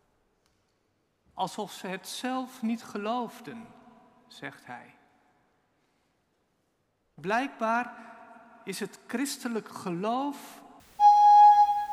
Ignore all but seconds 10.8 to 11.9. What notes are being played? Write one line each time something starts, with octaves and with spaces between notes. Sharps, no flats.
G#5